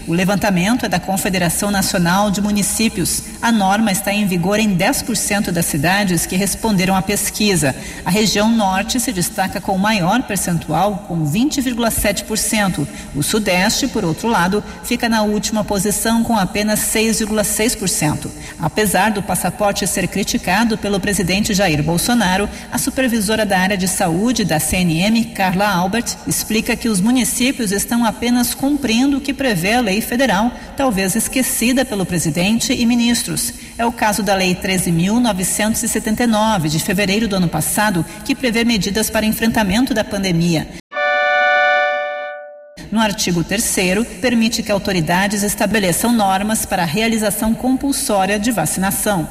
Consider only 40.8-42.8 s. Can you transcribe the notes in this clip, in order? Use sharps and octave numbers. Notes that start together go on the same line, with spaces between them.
D5 F#5